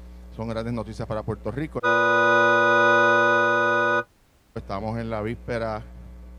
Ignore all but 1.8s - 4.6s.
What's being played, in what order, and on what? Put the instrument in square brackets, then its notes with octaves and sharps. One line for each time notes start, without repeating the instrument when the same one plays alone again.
[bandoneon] A#2 B4 D#6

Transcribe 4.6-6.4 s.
Estamos en la víspera